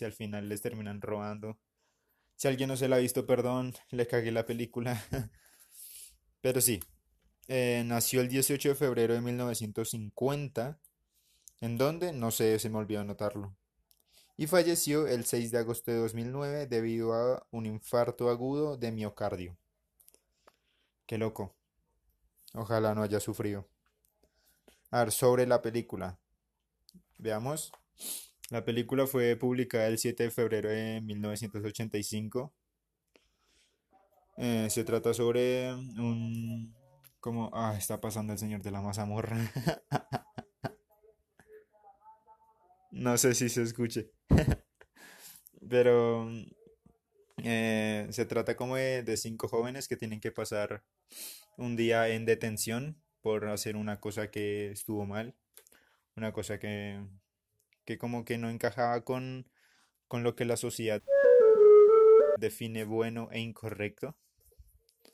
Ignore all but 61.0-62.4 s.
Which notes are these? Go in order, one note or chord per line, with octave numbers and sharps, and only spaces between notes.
C#5
B4
A4
G#4
A4
D5